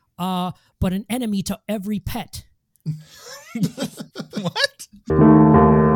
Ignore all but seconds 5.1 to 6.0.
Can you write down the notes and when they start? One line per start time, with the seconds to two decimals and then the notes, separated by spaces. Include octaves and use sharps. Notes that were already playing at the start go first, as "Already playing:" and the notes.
Already playing: D#2
5.19 D#3 A3
5.54 D#2